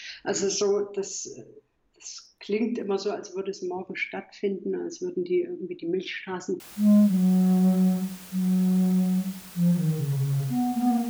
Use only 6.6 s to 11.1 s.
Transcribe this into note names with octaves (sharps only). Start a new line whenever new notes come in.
G#3
F#3
F#3
F3
D#3
C#3
C#3
B3
A#3
B3
A#3